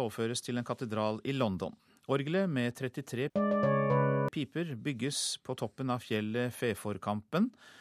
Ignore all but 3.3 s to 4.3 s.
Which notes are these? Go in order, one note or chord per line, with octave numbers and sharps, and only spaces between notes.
G#3 D5
D5
C#3 C#5
C#3 B4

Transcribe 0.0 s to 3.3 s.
overføres til en katedral i London. Orgelet med 33